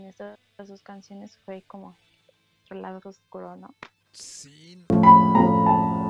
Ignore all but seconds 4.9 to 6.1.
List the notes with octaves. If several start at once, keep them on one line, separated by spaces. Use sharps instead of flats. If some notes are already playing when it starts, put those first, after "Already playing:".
Already playing: A2 F3 A3 C#4
B5
A2 F3 A3 C#4 A#5
A5